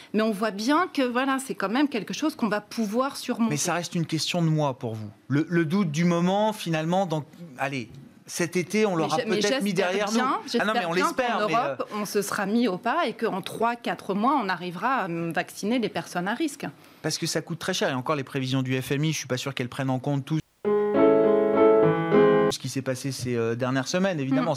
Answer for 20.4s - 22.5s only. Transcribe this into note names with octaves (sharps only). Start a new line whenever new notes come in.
G#3
C#4 E4 A4
G#3
C#4 E4 A4
E3
G#3 C4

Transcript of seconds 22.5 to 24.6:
ce qui s'est passé ces euh, dernières semaines. Évidemment, mm.